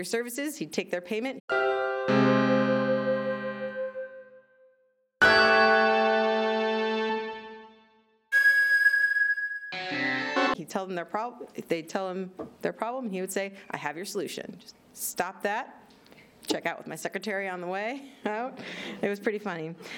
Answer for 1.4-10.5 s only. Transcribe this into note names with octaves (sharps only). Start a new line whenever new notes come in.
G4 C5 E5 F6
C3 G#3 C4
A3 G4 C#5 E5 F#6
G#6
F#3
C3 D4
A4
C4 C#4 F#4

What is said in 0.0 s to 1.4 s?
your services." He'd take their payment.